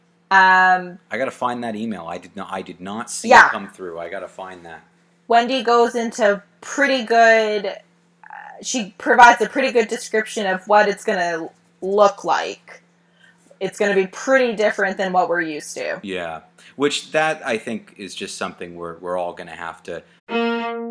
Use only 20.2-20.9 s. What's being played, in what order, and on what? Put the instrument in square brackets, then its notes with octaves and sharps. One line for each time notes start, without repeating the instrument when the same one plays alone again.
[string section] A#3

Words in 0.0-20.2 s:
Um, I got to find that email. I did not. I did not see Yeah. it come through. I got to find that. Wendy goes into pretty good. Uh, she provides a pretty good description of what it's going to look like. It's going to be pretty different than what we're used to. Yeah, which that I think is just something we're we're all going to have to